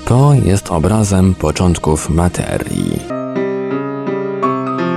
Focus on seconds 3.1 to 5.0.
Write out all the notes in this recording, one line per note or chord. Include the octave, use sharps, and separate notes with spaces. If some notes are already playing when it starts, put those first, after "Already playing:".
Already playing: C3 D#5
G3
C#3
G3
C3 C#6
D#6
F3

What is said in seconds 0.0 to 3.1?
To jest obrazem początków materii.